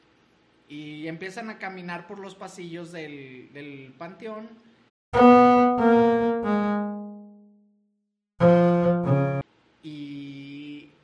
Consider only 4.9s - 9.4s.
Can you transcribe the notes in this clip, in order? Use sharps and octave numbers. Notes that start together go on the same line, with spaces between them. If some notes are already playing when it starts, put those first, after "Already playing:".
B3
A#3
G#3
F3
C#3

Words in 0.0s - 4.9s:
Y empiezan a caminar por los pasillos del, del panteón